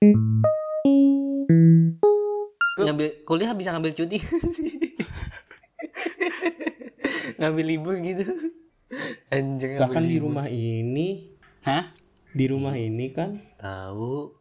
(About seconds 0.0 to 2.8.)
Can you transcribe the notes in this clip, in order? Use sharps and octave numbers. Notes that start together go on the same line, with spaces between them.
G#3
A2
D#5
C#4
E3
G#4
F6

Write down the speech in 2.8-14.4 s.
ngambil kuliah bisa ngambil cuti. ngambil libur gitu. Anjir Lah ngambil kan di libur. rumah ini, Hah? di rumah ini kan Tahu